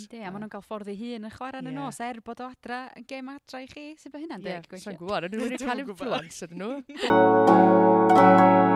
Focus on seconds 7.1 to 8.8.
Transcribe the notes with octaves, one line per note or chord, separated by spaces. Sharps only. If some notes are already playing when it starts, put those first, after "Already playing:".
Already playing: A2 F#3 C#4 F#5
A2 F#3 C#4
F#5
A2 F#3 C#4 E5
C#5